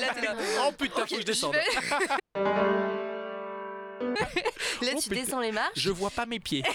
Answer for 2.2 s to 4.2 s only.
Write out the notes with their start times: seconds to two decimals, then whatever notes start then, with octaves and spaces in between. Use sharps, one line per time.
2.35 G3
2.45 G#3
2.56 G3 A3
4.00 B3